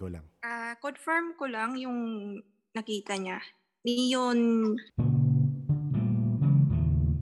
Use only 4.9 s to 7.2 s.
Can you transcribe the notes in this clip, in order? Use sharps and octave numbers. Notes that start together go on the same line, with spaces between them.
A#2 C#3 A#3 B3
D3
A#2 G3 A3 A#3
C#3 E3 F#3 G#3
D#2 A2 C#3 A3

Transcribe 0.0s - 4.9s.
Go lang. Ah, confirm ko lang yung nakita niya. Neon,